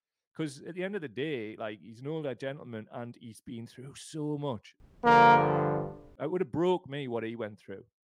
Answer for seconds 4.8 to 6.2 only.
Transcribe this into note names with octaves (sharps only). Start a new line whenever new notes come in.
G2 D3 F3 A#3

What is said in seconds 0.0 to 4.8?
because at the end of the day, like he's an older gentleman and he's been through so much.